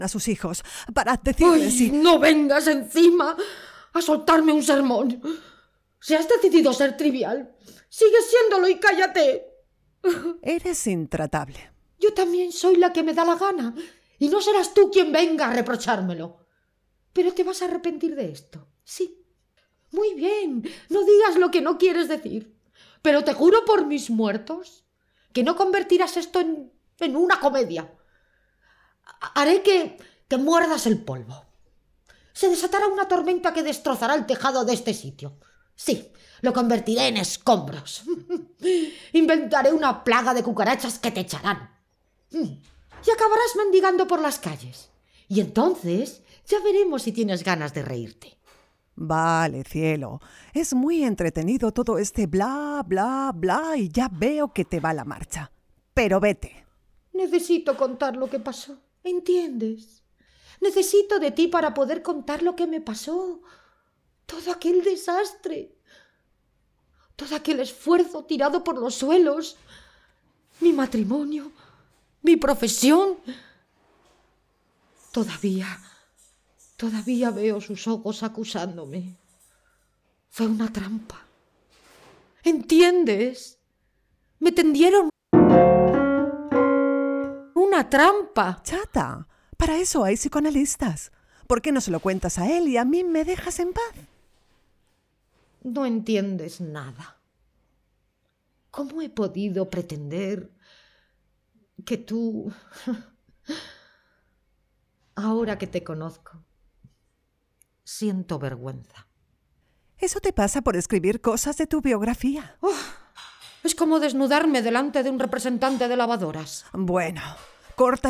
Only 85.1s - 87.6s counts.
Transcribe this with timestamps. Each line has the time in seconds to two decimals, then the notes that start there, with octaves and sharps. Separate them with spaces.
85.33 E2 F3 F#3 A3 D4 D#4
85.49 D2 F#3 C5 F5
85.94 C#4
86.17 D4
86.52 C#4 B4 C6